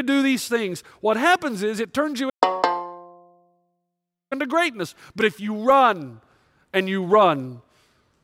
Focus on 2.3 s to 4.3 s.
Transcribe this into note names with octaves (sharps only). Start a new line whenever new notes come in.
F#3
F3